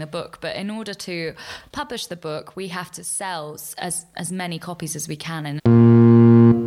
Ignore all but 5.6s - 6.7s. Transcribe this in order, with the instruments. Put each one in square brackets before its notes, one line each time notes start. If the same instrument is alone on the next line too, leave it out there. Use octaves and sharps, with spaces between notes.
[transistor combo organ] A#2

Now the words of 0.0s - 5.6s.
the book. But in order to publish the book, we have to sell as, as many copies as we can in